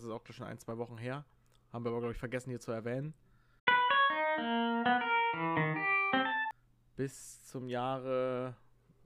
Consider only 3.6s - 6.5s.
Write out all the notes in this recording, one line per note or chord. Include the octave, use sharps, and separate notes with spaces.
B4
C#5
D#4
A#3
B3
A#4
E3
D#3
G4
C4
A5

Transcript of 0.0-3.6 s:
ist auch schon ein, zwei Wochen her. Haben wir aber, glaube ich, vergessen hier zu erwähnen.